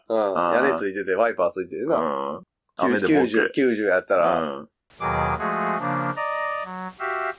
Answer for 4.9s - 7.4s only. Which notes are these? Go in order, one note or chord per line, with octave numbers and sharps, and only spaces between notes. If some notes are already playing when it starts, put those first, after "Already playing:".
D#2 B2 D#3 F#3 G#4 D6
F3 G#3 A3 F#4 G#4
C#3 F3 A#3 D4
D5 D#5 A#5
F#3
F#4 G4 E5 F5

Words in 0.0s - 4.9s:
うん。屋根ついてて、ワイパーついててうな。ん。雨でも OK 90、90やったら、うん。